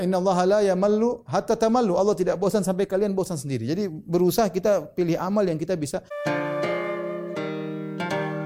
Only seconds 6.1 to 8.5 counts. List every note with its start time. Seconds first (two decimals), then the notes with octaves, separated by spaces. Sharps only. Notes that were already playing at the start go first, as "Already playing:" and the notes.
Already playing: D5
6.26 D3 F3
6.63 F3 G#3
7.36 D#3 G3
8.00 F3
8.10 D#3 G3 D5